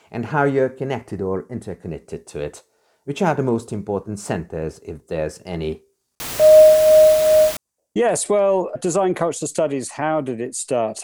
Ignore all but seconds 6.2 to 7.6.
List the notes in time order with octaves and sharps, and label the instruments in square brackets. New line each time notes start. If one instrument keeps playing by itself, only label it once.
[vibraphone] D#5